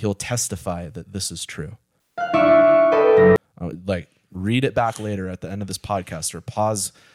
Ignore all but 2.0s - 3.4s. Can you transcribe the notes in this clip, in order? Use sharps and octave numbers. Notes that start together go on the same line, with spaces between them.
F5 F#6
D4 E4 D5 E5 C#6
A4 B4 D5 D#5 G5
F#1 A#6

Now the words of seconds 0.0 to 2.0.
He'll testify that this is true.